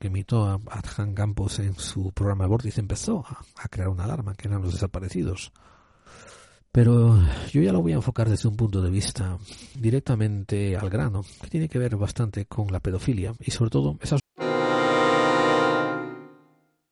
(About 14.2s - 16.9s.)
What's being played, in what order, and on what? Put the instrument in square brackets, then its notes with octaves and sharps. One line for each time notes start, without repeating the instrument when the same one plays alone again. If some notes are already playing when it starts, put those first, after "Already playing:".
[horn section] B2 D3 D#3 C4 F4 A#4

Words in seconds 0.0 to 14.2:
que imitó a Adhan Campos en su programa Vórtice. Empezó a, a crear una alarma, que eran los desaparecidos. Pero yo ya lo voy a enfocar desde un punto de vista directamente al grano, que tiene que ver bastante con la pedofilia y sobre todo esas